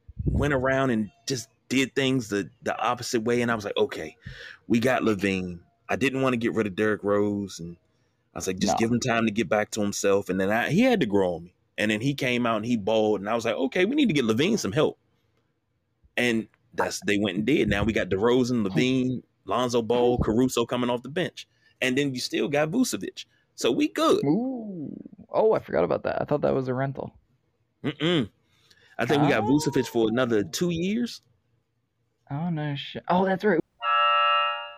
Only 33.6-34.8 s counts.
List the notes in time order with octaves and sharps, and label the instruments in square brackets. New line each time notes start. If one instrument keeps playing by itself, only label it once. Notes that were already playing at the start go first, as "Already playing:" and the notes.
[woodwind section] D5 F5 G#5 A#5 D6 E6